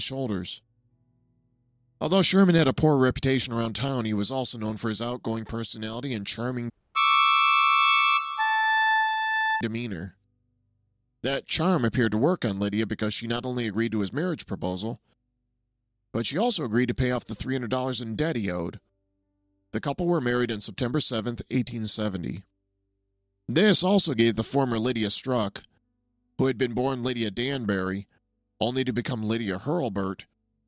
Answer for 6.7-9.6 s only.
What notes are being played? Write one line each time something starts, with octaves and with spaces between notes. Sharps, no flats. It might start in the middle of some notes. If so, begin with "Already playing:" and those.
C#6 D6 E6
A5